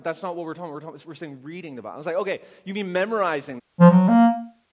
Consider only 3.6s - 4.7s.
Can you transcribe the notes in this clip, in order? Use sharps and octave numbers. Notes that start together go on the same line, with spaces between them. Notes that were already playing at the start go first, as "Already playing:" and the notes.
F3
F#3
A#3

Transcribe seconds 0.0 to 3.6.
that's not what we're talking. We're, talking, we're saying reading the Bible. I was like, okay, you mean memorizing